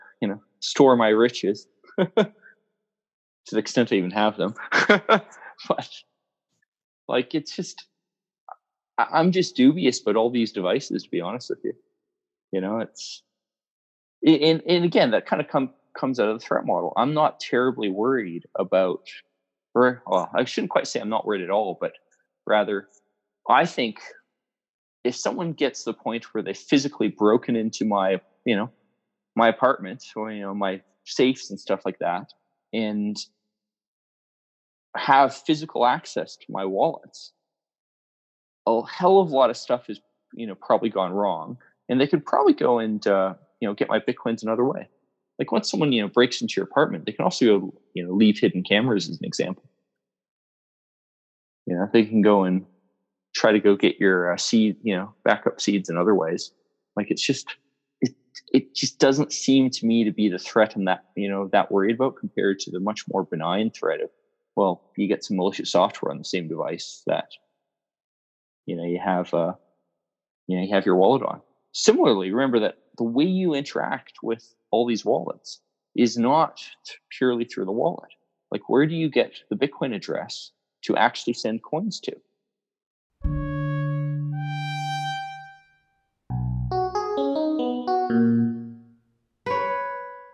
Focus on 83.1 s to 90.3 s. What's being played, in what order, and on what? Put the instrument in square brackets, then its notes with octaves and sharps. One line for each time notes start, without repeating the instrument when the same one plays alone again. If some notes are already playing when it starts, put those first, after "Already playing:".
[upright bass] D3 [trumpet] C#5
[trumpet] G5
[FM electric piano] B1
F#4
G#4
C#4
D#4
B3
F#4
A#2
[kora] B4 C#5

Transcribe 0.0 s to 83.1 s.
you know store my riches to the extent I even have them. but like, it's just I'm just dubious about all these devices. To be honest with you, you know, it's and and again that kind of come comes out of the threat model. I'm not terribly worried about, well, I shouldn't quite say I'm not worried at all, but rather, I think if someone gets to the point where they physically broken into my, you know, my apartment or you know my safes and stuff like that, and have physical access to my wallets, a hell of a lot of stuff is you know probably gone wrong, and they could probably go and uh, you know get my bitcoins another way. Like once someone you know breaks into your apartment, they can also go you know leave hidden cameras as an example. You know they can go and try to go get your uh, seed, you know, backup seeds in other ways. Like it's just it it just doesn't seem to me to be the threat I'm that you know that worried about compared to the much more benign threat of well, you get some malicious software on the same device that you know you have uh you know you have your wallet on. Similarly, remember that the way you interact with all these wallets is not purely through the wallet. Like where do you get the Bitcoin address to actually send coins to?